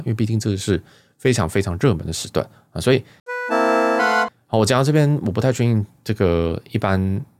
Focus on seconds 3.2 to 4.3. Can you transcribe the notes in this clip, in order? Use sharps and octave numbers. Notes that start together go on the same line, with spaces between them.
B4
A#3 C4 E4 A5
A3 B4 F5 F#5 B5 C6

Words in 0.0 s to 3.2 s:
因为毕竟这个是非常非常热门的时段啊，所以